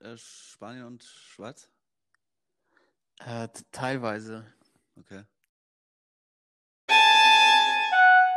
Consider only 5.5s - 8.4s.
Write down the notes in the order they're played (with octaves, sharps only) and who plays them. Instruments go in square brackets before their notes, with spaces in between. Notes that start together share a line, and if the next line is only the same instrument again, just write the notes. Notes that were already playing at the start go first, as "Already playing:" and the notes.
[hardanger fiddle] G#5 A5
[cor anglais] F#5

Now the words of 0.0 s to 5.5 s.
Äh, Spanien und Schweiz? äh, teilweise. Okay.